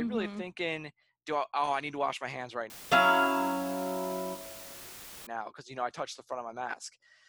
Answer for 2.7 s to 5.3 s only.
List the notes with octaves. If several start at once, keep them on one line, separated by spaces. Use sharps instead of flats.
F#3 C#4 E4 F5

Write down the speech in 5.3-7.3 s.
now because you know I touched the front of my mask.